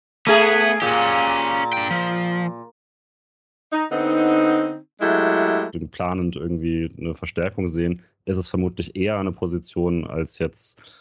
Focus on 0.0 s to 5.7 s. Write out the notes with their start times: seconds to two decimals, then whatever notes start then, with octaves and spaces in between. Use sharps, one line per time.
0.27 A3 B3 G#4
0.82 A#2 C#4 G4
1.73 D4 G5
1.91 F3
3.73 D#4
3.91 D3 B3 C4 D#4
5.01 F#3 G#3 A3 E4 G4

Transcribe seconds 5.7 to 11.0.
planend irgendwie eine Verstärkung sehen, ist es vermutlich eher eine Position als jetzt